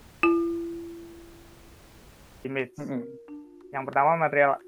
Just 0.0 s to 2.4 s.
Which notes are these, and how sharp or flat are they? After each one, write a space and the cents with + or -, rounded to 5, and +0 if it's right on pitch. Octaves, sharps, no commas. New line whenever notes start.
E4 +40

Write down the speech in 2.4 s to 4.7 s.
image. Mm -hmm. Yang pertama material,